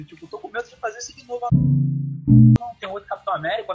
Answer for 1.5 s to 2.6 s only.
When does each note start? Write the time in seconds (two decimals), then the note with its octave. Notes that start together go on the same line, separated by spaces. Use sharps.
1.52 C#3 E3 B3
2.28 B2 A3 D4